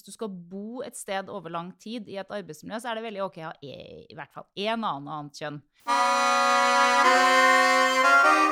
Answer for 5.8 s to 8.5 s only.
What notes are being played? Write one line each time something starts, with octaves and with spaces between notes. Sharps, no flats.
B3 C#4
C4 F#4 C6
C#4 F5
D#4 G4 D#5